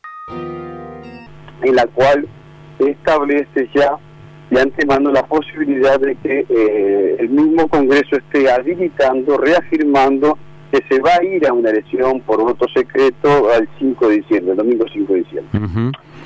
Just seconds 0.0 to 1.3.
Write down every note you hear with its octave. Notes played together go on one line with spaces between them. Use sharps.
D#6 A#6
D#2 F3 B3 F4 G4 A#4
A#3 A#5 E7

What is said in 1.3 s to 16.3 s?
en la cual establece ya de antemano la posibilidad de que eh, el mismo Congreso esté habilitando, reafirmando que se va a ir a una elección por voto secreto al 5 de diciembre, el domingo 5 de diciembre.